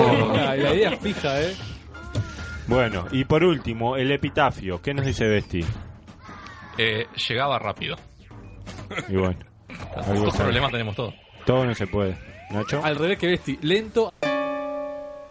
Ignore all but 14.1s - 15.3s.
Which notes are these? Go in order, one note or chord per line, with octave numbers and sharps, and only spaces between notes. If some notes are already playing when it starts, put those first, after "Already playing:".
C#4 D5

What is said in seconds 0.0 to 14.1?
la idea es fija, ¿eh? Bueno, y por último, el epitafio. ¿Qué nos dice Besti? Eh, llegaba rápido. Y bueno, algo problemas tenemos todos. Todo no se puede. ¿Nacho? Al revés que Besti, lento